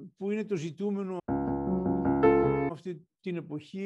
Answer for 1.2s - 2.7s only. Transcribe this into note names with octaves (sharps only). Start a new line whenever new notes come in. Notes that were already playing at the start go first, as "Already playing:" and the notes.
C#2
C#2
F#3
C#2
C#2
C#2 F4 A4
C#3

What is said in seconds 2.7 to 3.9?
αυτή την εποχή